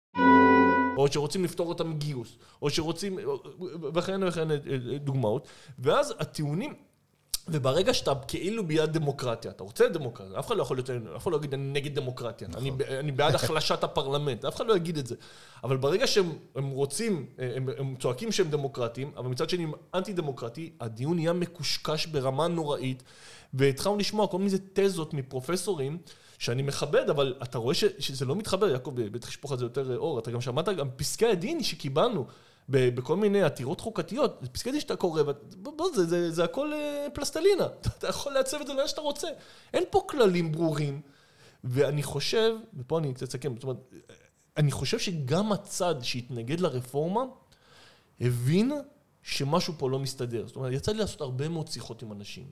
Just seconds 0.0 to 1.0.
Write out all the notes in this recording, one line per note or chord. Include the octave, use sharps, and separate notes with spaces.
F#2 F#3 A3 C4 G4 B4